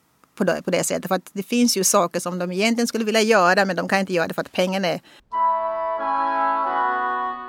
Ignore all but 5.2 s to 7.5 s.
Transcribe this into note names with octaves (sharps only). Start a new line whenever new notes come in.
A3 E4 B5
B5
A3 C#4 E4 G#5
B3 F#4 B5